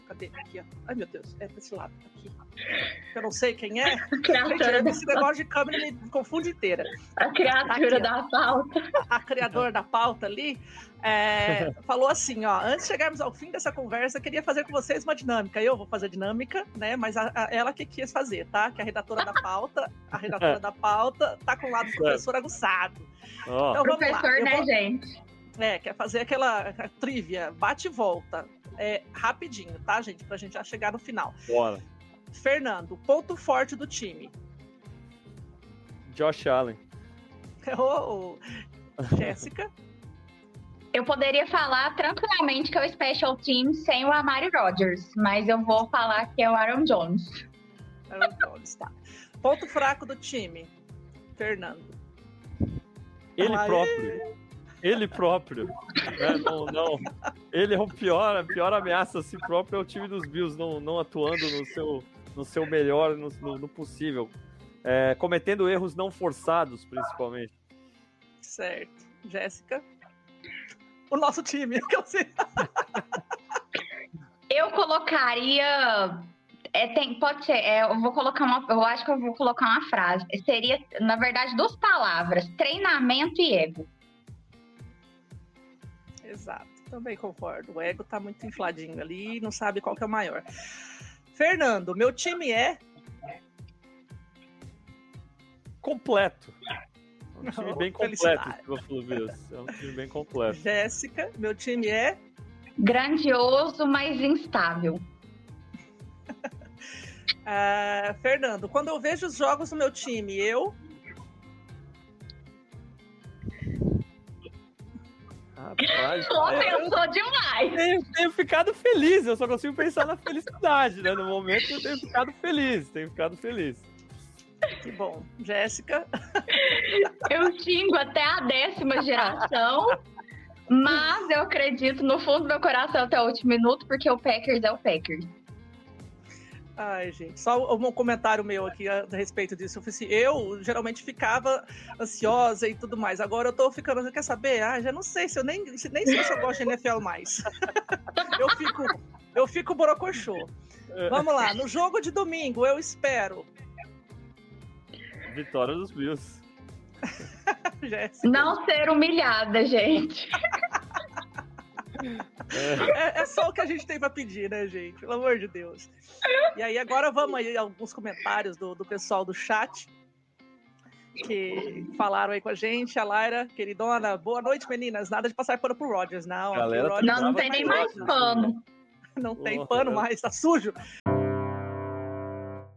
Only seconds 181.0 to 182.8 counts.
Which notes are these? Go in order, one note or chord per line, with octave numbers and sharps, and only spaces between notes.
G2 C3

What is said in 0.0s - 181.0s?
Cadê? Aqui, ó. Ai, meu Deus, é desse lado, aqui. Eu não sei quem é. Gente, esse negócio de câmera me confunde inteira. A criatura da pauta. A criadora da pauta ali é, falou assim, ó, antes de chegarmos ao fim dessa conversa, queria fazer com vocês uma dinâmica. Eu vou fazer dinâmica, né, mas a- a- ela que quis fazer, tá? Que a redatora da pauta, a redatora da pauta tá com o lado do professor aguçado. Ó, Então. Professor, Eu né, vou- gente? É, quer fazer aquela trivia, bate e volta. É, rapidinho, tá, gente? Pra gente já chegar no final. bora. Fernando, ponto forte do time. Josh Allen. Ô, Jéssica, Eu poderia falar tranquilamente que é o Special Team sem o Amari Rodgers, mas eu vou falar que é o Aaron Jones. Aaron Jones, tá. Ponto fraco do time. Fernando. Ele Aê! próprio. Ele próprio. É, não, não. Ele é o pior, a pior ameaça a si próprio é o time dos Bills não, não atuando no seu, no seu melhor, no, no- no possível. É, cometendo erros não forçados, principalmente. Certo. Jéssica. O nosso time, que eu sei. Eu colocaria. É, tem, pode ser, é, eu vou colocar uma. Eu acho que eu vou colocar uma frase. Seria, na verdade, duas palavras: treinamento e ego. Exato. Também concordo. O ego tá muito infladinho ali e não sabe qual que é o maior. Fernando, meu time é. Completo. É um time bem completo, esse Buffalo Bills. É um time bem completo. Jéssica, meu time é. Grandioso, mas instável. Ah, Fernando, quando eu vejo os jogos do meu time, eu. Rapaz, Só eu pensou demais. tenho, tenho ficado feliz, eu só consigo pensar na felicidade, né? No momento eu tenho ficado feliz, tenho ficado feliz. Que bom. Jéssica. Eu xingo até a décima geração. Mas eu acredito no fundo do meu coração até o último minuto, porque o Packers é o Packers. Ai, gente, só um comentário meu aqui a, a respeito disso. Eu, assim, eu geralmente ficava ansiosa e tudo mais. Agora eu tô ficando, você quer saber? Ah, já não sei se eu nem, se- nem sei se eu gosto de NFL mais. eu fico, eu fico borocochô. Vamos lá, no jogo de domingo, eu espero. Vitória dos Bills. Jéssica. Não ser humilhada, gente. É, é só o que a gente tem pra pedir, né, gente? Pelo amor de Deus. E aí, agora vamos aí a alguns comentários do, do pessoal do chat que falaram aí com a gente. A Laira, queridona, boa noite, meninas. Nada de passar pano pro Rogers, não. Galera Aqui o Rodgers Não, não tem nem mais né? pano. Não tem Porra, pano é. mais, tá sujo.